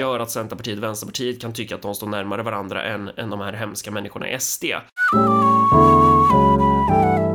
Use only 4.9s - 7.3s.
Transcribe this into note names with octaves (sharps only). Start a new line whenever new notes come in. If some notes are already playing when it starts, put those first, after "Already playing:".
F#6
D6
A2 G3 C#4 G4 E6
D6
C#6
E2 D3 A3 E4 A4
C#2 C#3 F#3 C#4 B5
B5
G2 E3 A3 E4 A4 G5
F#5
E5